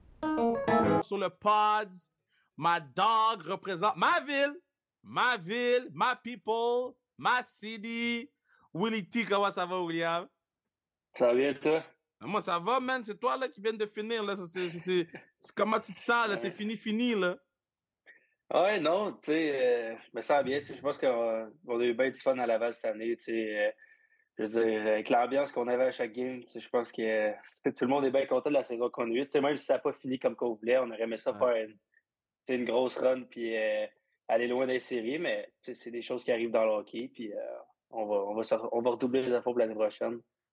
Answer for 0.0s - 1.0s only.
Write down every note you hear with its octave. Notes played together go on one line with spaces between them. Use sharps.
D#4
A#3
C#5
A3 A#3 E4 E5 G#5 A5
G#2 E3 C4 G#4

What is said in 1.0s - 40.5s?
sur le pod. Ma dog représente ma ville, ma ville, ma people, ma city. Willie T, comment ça va, William? Ça va bien, toi? Moi, ça va, man. C'est toi là qui viens de finir. Là. C'est- c'est- c'est- c'est comment tu te sens, là? C'est fini, fini, là. Ouais, non, tu sais, euh, je me sens bien. tu sais, Je pense qu'on on a eu bien du fun à Laval cette année. Tu sais, euh, je veux dire, avec l'ambiance qu'on avait à chaque game, je pense que euh, tout le monde est bien content de la saison qu'on a eue. Tu sais, même si ça n'a pas fini comme qu'on voulait, on aurait aimé ça Ouais. faire une, une grosse run puis euh, aller loin des séries, mais tu sais, c'est des choses qui arrivent dans le hockey. Puis euh, on, va, on, va, on va redoubler les efforts pour l'année prochaine.